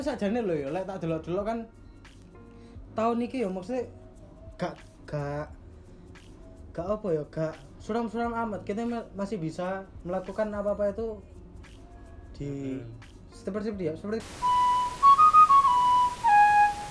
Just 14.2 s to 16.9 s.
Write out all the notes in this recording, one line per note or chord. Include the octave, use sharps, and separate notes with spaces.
B5
C#6
D#6
D#6
C#6
C#6
B5
A#5
G#5